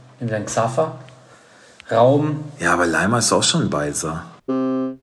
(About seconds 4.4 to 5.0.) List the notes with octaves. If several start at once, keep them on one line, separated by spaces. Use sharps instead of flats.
C3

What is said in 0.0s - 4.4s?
Wieder ein Xaver. Raum. Ja, aber Leimer ist auch schon ein Beißer.